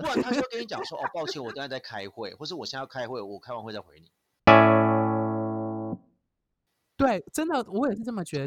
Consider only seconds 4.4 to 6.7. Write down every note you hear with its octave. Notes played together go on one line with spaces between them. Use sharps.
A2 C#4 D5 E5 G#5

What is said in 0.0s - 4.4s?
不然他就跟你讲 说，哦，抱歉，我现在在开会，或是我现在要开会，我开完会再回你。